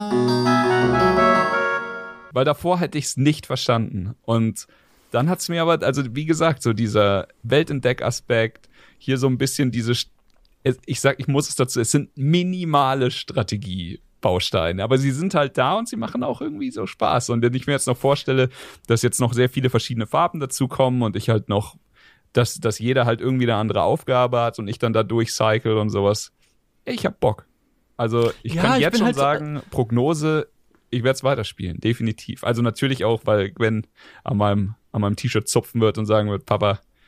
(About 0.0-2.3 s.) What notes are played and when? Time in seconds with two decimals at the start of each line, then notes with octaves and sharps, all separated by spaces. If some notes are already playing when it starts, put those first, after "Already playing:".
Already playing: G#3
0.11 B2
0.28 D#4
0.45 B3 E5 G#5
0.64 B2
0.70 F#5 A#5
0.82 C#2
0.93 E5 G#5
1.00 F#3
1.17 D#2 C#5 E5
1.35 D#3
1.52 A#4 C#5